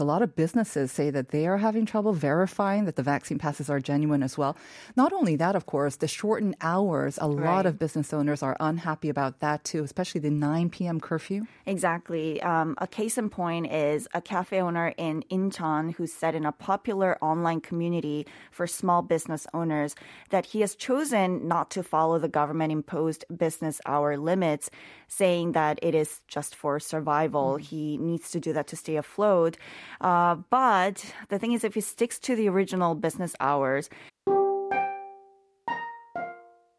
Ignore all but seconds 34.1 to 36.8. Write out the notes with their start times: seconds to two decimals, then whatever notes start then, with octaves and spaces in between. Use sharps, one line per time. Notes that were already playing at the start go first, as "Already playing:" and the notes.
34.27 G4
34.71 G5
35.68 A#5
36.16 F5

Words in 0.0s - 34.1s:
A lot of businesses say that they are having trouble verifying that the vaccine passes are genuine as well. Not only that, of course, the shortened hours, a lot of business owners are unhappy about that too, especially the 9 p.m. curfew. Exactly. Um, a case in point is a cafe owner in Incheon who said in a popular online community for small business owners that he has chosen not to follow the government imposed business hour limits, saying that it is just for survival. He needs to do that to stay afloat. Uh, but the thing is, if he sticks to the original business hours,